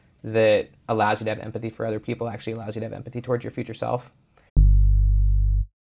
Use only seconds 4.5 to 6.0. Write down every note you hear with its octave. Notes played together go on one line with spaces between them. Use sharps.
G1